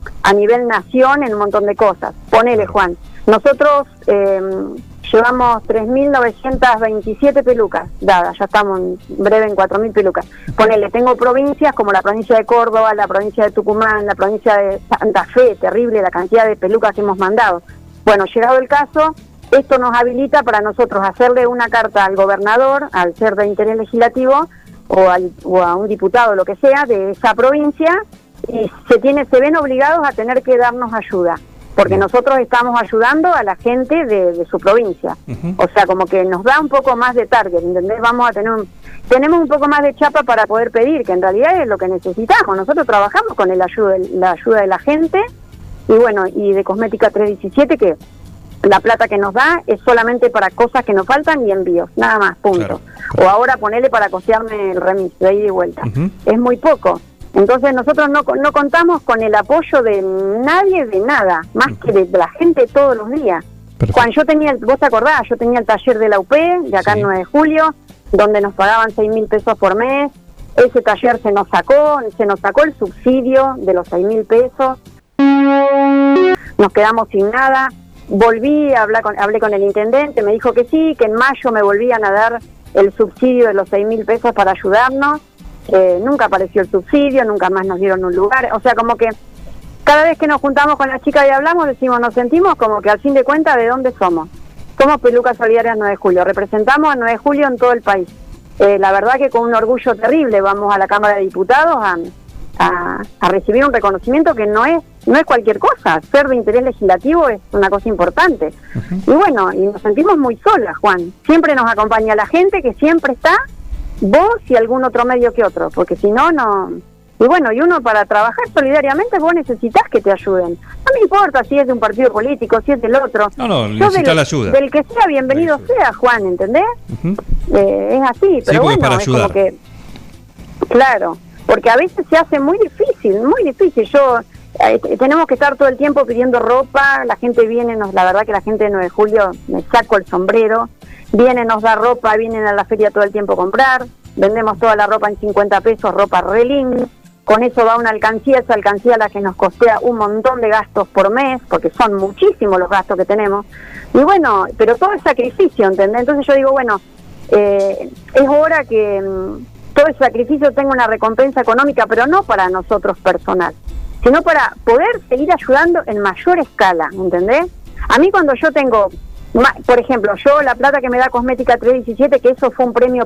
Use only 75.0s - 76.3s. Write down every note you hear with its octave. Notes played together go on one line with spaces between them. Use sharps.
C#4
F#4